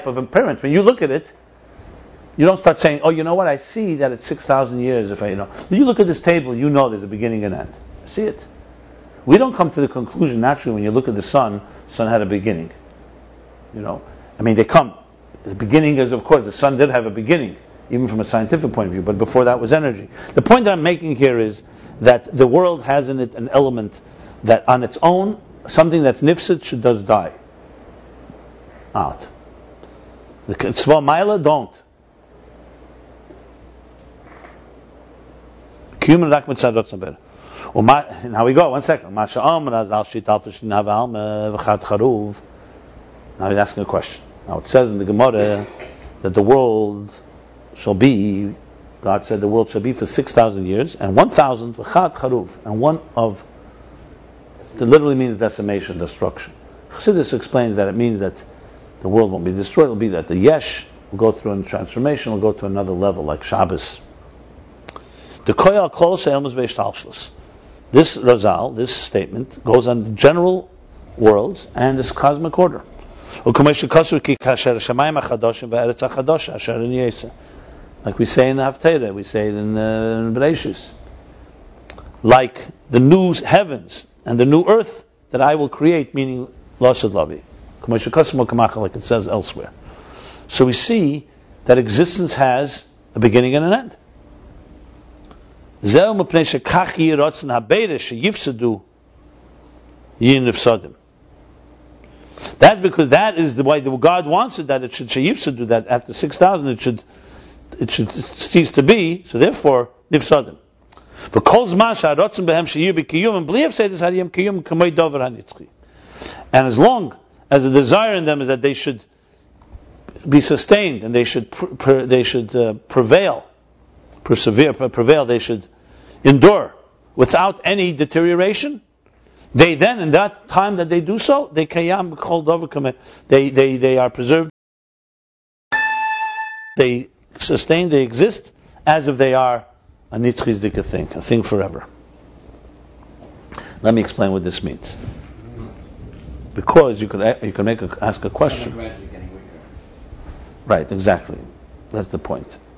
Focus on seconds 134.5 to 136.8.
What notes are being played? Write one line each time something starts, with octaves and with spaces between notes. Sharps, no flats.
A5 A6